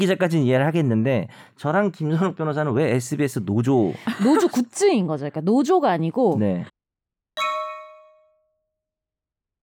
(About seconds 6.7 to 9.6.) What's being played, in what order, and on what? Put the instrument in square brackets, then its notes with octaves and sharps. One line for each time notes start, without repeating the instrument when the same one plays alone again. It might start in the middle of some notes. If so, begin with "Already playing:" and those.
[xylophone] D#5 C#6 E6 C#7 D#7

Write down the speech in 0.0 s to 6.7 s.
기자까지는 이해를 하겠는데 저랑 김선욱 변호사는 왜 SBS 노조 노조 굿즈인 거죠. 그러니까 노조가 아니고 네.